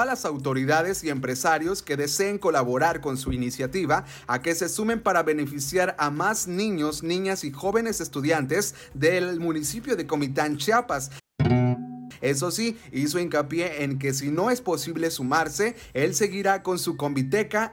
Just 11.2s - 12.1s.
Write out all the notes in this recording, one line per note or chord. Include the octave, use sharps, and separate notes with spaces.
C3
A#2
B2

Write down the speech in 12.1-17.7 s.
Eso sí, hizo hincapié en que si no es posible sumarse, él seguirá con su conviteca